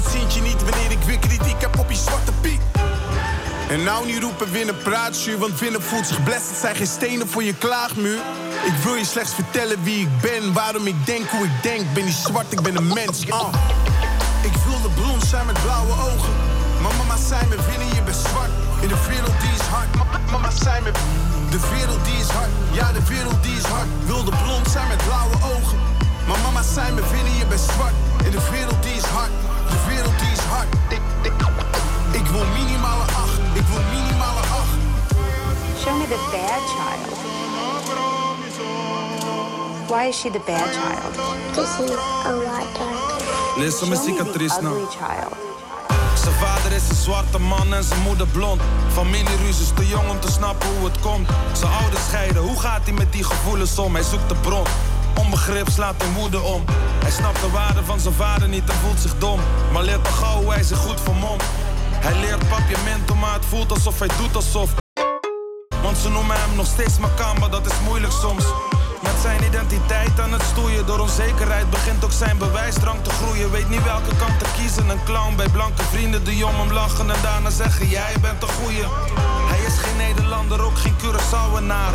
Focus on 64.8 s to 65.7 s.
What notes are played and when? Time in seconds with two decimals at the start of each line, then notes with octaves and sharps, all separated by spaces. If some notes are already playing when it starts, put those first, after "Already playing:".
64.97 D4 C5 D5 C#6
65.24 G#4